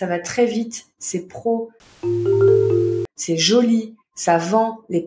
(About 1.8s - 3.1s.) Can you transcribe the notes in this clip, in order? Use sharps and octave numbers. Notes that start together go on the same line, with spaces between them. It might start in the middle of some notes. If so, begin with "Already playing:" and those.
A2 F4
G4
A2
G4
A4
A2
F4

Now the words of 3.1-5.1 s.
c'est joli, ça vend, les